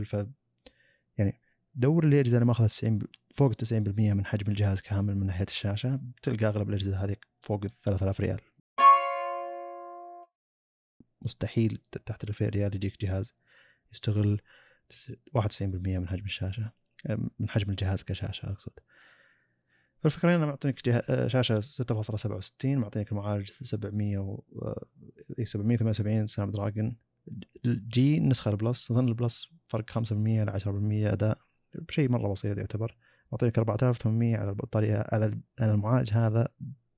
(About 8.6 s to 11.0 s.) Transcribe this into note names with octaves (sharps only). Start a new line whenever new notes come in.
F4 C#5 C#6